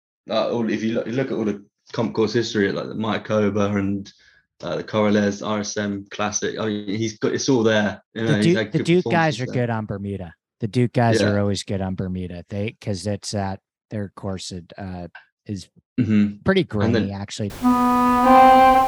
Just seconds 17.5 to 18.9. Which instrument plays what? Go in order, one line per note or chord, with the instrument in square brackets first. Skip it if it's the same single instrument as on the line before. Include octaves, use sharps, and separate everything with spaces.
[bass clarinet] B3
[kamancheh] C4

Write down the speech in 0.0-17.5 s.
uh, all, if you look, you look at all the comp course history like the Mayakoba and uh, the Corales RSM Classic. I mean, he's got it's all there. You know, the Duke, the Duke guys are there. good on Bermuda. The Duke guys yeah. are always good on Bermuda. They because it's at their course uh, is mm-hmm. pretty grainy then, actually.